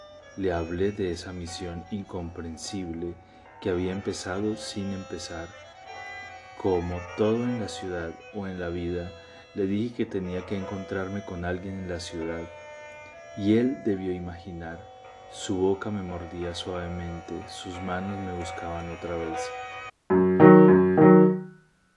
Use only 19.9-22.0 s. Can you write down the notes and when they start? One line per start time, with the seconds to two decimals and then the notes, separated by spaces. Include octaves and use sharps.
20.10 F#2
20.40 D#3 F#3
20.68 F#2
20.97 D#3 F#3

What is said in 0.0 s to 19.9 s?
le hablé de esa misión incomprensible que había empezado sin empezar como todo en la ciudad o en la vida, le dije que tenía que encontrarme con alguien en la ciudad, y él debió imaginar. Su boca me mordía suavemente, sus manos me buscaban otra vez.